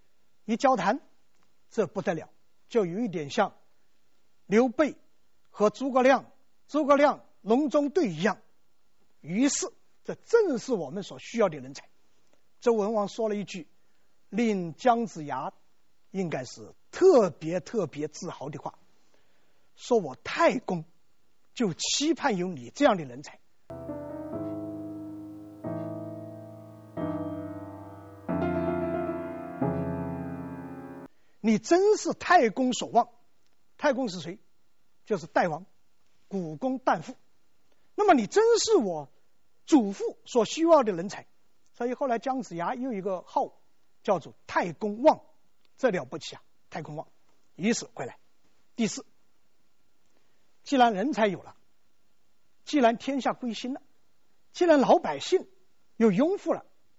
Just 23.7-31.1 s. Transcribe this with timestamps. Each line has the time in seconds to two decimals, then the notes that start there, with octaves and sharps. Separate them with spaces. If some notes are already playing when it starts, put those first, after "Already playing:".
Already playing: E2 C3 E4
23.89 D4
24.10 D#4
24.32 G#2 D#3 E4
25.64 A2 E3 D#4
26.97 G2 E3 D#4
28.29 F2 D3 E4
28.42 F4
28.54 E4
28.68 F4
28.81 E4
28.94 F4
29.07 E4
29.61 F2 C#3 E3 G#4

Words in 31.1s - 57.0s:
你真是太公所望，太公是谁？就是代王，古公旦父。那么你真是我祖父所需要的人才，所以后来姜子牙又一个号叫做太公望，这了不起啊！太公望，于是回来。第四，既然人才有了，既然天下归心了，既然老百姓又拥护了，